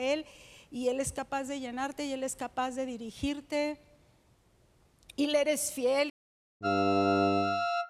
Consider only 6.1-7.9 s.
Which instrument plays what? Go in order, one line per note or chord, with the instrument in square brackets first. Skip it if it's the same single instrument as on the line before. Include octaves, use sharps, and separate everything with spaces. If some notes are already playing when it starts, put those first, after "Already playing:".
[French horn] G2 [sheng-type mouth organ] F5 E6 F6